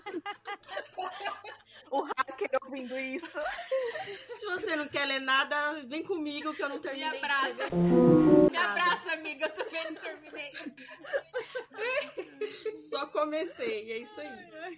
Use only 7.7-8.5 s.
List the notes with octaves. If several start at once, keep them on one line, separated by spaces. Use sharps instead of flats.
F3
B3 F4
D#3
F#3 D4 F#4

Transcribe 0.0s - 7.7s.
O hacker ouvindo isso. Se você não quer ler nada, vem comigo que eu não Me terminei de abraça,